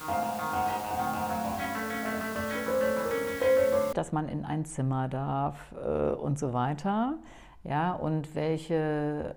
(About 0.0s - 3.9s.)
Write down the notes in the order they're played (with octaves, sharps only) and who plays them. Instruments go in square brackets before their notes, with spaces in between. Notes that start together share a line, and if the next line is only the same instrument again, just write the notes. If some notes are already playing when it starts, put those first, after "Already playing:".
Already playing: [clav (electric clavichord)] D#3
[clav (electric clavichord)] G#2 [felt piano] F5
[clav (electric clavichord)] G#2
D#3
[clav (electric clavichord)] G#2 [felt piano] F#5
[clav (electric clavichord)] G#2
G#2
[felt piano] F#5
[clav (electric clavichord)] D#3 [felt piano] G5
[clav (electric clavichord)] G#2 [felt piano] F#5
[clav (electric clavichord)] F#3 [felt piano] F5
[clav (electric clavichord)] G2 [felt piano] F5
[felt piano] F#5
[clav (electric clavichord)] C#4 [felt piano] F5
[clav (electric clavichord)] A3
[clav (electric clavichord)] C#4 [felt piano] F5
[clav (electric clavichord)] A3 [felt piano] E5
[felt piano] D#5
[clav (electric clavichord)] A3
[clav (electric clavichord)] A3 [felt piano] D5
[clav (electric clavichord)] C#4 [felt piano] B4
[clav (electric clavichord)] E3 [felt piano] C5
[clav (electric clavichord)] A3 [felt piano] C#5
[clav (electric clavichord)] E3
[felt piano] A#4
[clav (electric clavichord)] C#4
C#4
[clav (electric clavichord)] C#4 [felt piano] C5
[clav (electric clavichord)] A3 [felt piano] C#5
[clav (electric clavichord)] D3 [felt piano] C#5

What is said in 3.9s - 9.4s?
dass man in ein Zimmer darf äh, und so weiter ja, und welche